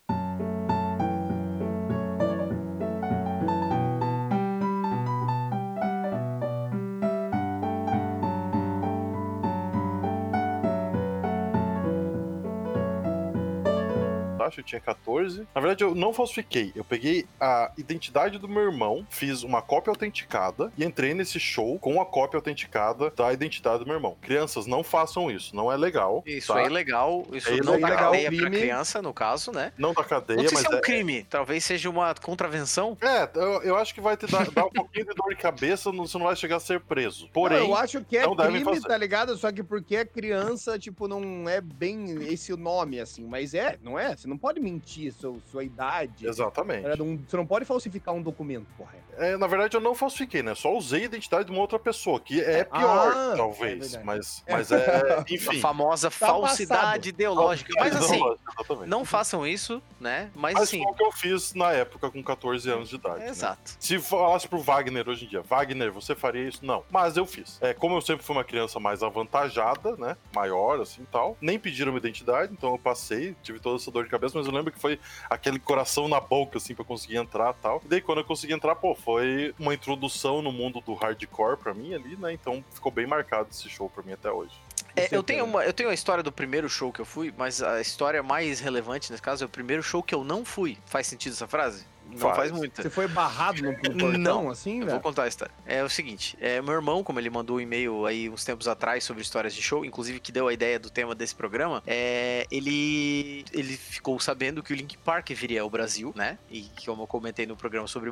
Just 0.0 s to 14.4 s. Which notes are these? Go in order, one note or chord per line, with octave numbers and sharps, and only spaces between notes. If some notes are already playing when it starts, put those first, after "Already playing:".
F#2 A5
A3
F#2 A5
E3 G5
F#2
A3
F#2 C#5
E3 D5
C#5
D5
F#2
A3 E5
F#5
F#2
G5
E3
A5
A5
B2 G5
B2 A5
G3 G5
G3 B5
A5
B2
B5
B2
A5
G3 G5
E5
G3 F#5
D5
B2 E5
B2 D5
G3
G3 E5
G2 F#5
A3 G5
G5
G2 F#5
F#3 A5
G2 A5
A3 G5
G2 B5
F#3 A5
G2 B5
A3 G5
G2 F#5
F#3 E5
F#2 B4
A3 F#5
F#2 A5
C#5
E3 B4
F#2
A3
B4
F#2 C#5
E3 E5
F#2 B4
A3 D5
C#5
B4
F#2
C#5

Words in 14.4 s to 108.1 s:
acho, eu tinha 14. Na verdade, eu não falsifiquei. Eu peguei a identidade do meu irmão, fiz uma cópia autenticada e entrei nesse show com a cópia autenticada da identidade do meu irmão. Crianças, não façam isso, não é legal. Isso tá? é ilegal. Isso É não dá ilegal, cadeia pra crime. criança, no caso, né? Não da cadeia, Não sei mas se é um é, crime. Talvez seja uma contravenção. É, eu, eu acho que vai te dar, dar um pouquinho de dor de cabeça, não- você não vai chegar a ser preso. Porém, Não, eu acho que é crime, fazer. tá ligado? Só que porque é criança, tipo, não é bem esse o nome, assim. Mas é, não é? Você não pode mentir seu, sua idade. exatamente. Você não pode falsificar um documento, correto? É, na verdade, eu não falsifiquei, né? Só usei a identidade de uma outra pessoa, que é pior, Ah, é talvez. verdade. mas, mas é, enfim. A famosa Tá falsidade passado. ideológica. Mas assim, Exatamente. não façam isso, né? Mas, Mas assim. foi o que eu fiz na época, com 14 anos de idade. né? Exato. Se falasse pro Wagner hoje em dia, Wagner, você faria isso? Não. Mas eu fiz. É, como eu sempre fui uma criança mais avantajada, né? Maior, assim e tal. Nem pediram minha identidade, então eu passei, tive toda essa dor de cabeça, mas eu lembro que foi aquele coração na boca, assim, pra conseguir entrar e tal. E daí, quando eu consegui entrar, pô, foi uma introdução no mundo do hardcore pra mim ali, né? Então ficou bem marcado esse show pra mim até hoje. É, eu, tenho uma, eu tenho a história do primeiro show que eu fui, mas a história mais relevante nesse caso é o primeiro show que eu não fui. Faz sentido essa frase? Não Faz. faz, muita. Você foi barrado no, no portão, Não, assim, Eu vou velho? contar a história. É o seguinte, é, meu irmão, como ele mandou um e-mail aí uns tempos atrás sobre histórias de show, inclusive que deu a ideia do tema desse programa, é, ele, ele ficou sabendo que o Link Park viria ao Brasil, né? E como eu comentei no programa sobre